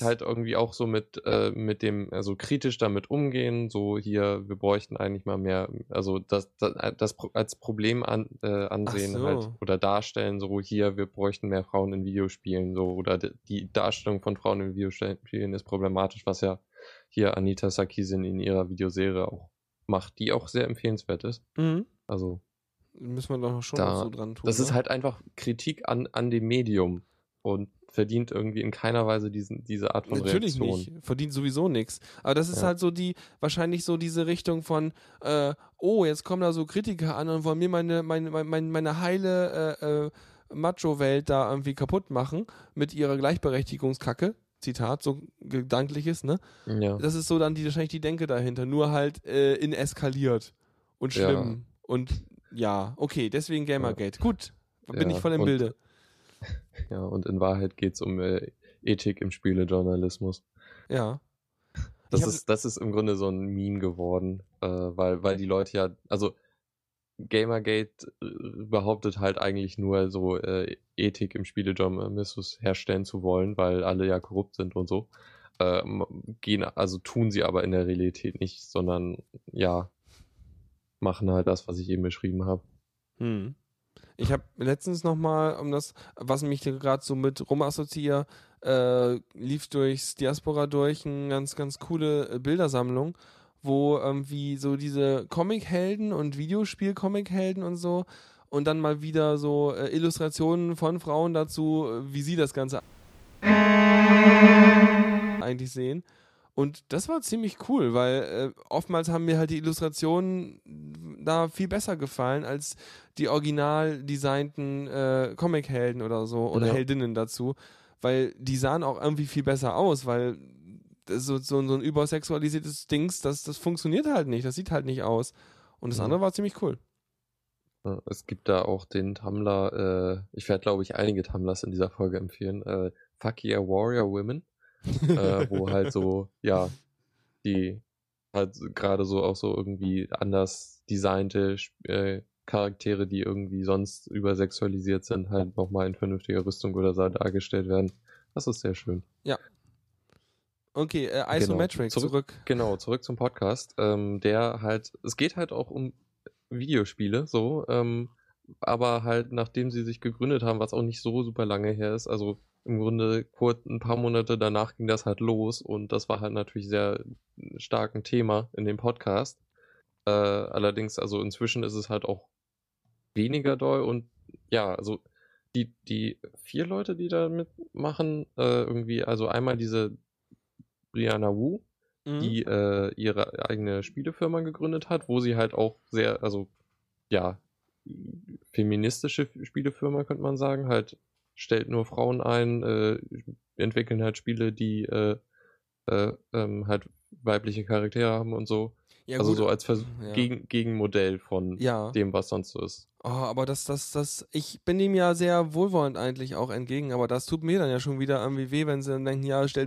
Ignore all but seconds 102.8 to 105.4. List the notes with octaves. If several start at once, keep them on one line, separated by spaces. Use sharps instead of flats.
G#3 A3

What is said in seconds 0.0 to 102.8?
halt irgendwie auch so mit, äh, mit dem, also kritisch damit umgehen, so hier, wir bräuchten eigentlich mal mehr, also das, das, das Pro- als Problem an, äh, ansehen so. halt oder darstellen, so hier, wir bräuchten mehr Frauen in Videospielen, so oder die Darstellung von Frauen in Videospielen ist problematisch, was ja hier Anita Sarkeesian in ihrer Videoserie auch macht, die auch sehr empfehlenswert ist. Mhm. Also Müssen wir doch schon Da- noch so dran tun. das ist ne? halt einfach Kritik an, an dem Medium und verdient irgendwie in keiner Weise diesen, diese Art von Natürlich Reaktion. nicht. Verdient sowieso nix. Aber das ist Ja. halt so die, wahrscheinlich so diese Richtung von, äh, oh, jetzt kommen da so Kritiker an und wollen mir meine, meine, meine, meine heile äh, äh, Macho-Welt da irgendwie kaputt machen mit ihrer Gleichberechtigungskacke. Zitat, so gedankliches, ne? Ja. Das ist so dann die, wahrscheinlich die Denke dahinter. Nur halt äh, in eskaliert und Ja. schlimm. Und ja, okay, deswegen Gamergate. Gut, bin Ja, ich voll im und- Bilde. Ja, und in Wahrheit geht's um äh, Ethik im Spielejournalismus. Ja. Das Ich ist, das ist im Grunde so ein Meme geworden, äh, weil, weil die Leute ja, also Gamergate äh, behauptet halt eigentlich nur so äh, Ethik im Spielejournalismus herstellen zu wollen, weil alle ja korrupt sind und so. Ähm, gehen, also tun sie aber in der Realität nicht, sondern ja, machen halt das, was ich eben beschrieben habe. Hm. Ich habe letztens noch mal, um das, was mich gerade so mit rumassoziiere, äh, lief durchs Diaspora durch eine ganz, ganz coole äh, Bildersammlung, wo irgendwie so diese Comichelden und Videospiel-Comichelden und so und dann mal wieder so äh, Illustrationen von Frauen dazu, äh, wie sie das Ganze